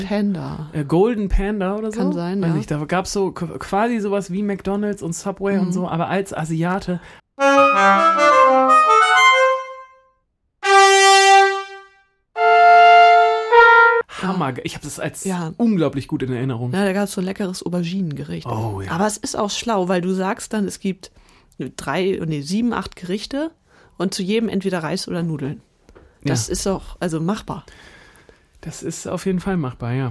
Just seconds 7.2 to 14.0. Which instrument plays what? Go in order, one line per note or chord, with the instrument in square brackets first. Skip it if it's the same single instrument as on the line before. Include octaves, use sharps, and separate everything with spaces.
[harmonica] C#4
D#6
G3
E4
D4
C5
C4
D#5
A4
F#5
C6
C5
[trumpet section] G4
[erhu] A4 [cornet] F5
[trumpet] A#4 [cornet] B4